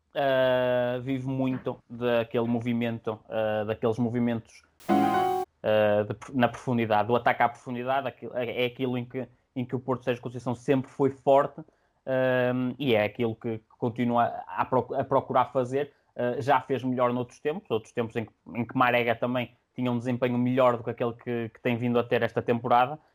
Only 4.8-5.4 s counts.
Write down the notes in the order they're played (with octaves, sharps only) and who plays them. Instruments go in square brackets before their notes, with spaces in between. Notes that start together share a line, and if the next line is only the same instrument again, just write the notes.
[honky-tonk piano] A2 E3 G#3 C#4 F4 [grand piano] F#5
[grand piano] G5
F#4 F#5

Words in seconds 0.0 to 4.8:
uh, vive muito daquele movimento, uh, daqueles movimentos